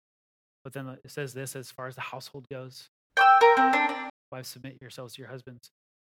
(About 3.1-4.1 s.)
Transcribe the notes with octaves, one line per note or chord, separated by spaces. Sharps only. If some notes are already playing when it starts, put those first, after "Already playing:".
G5 D6 E6
A#4
C4
D4
D5